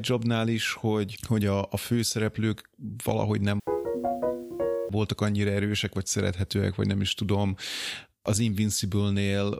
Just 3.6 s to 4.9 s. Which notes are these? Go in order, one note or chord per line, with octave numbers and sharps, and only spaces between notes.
F4 G#4 B4
A#4 C#5
B3
C#5 F5
F4 B4 D#5
F4
A#4 C#5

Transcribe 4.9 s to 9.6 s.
voltak annyira erősek, vagy szerethetőek, vagy nem is tudom. Az Invincible-nél,